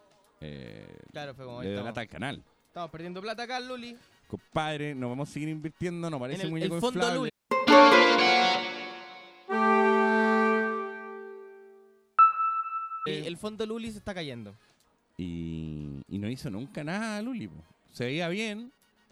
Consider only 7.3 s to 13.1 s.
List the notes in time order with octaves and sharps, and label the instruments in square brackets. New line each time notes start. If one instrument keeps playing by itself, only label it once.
[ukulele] C5
[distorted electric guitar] A#3 [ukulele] D4 A4 C#5
[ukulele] F4 B4 C5
[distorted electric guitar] C#5 F#5
[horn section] A3 G4
[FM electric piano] E6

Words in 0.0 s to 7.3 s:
Eh, Claro, fue como le estamos, delata al canal. estamos perdiendo plata acá, Luli. Compadre, nos vamos a seguir invirtiendo, no En parece el, muñeco el fondo inflable.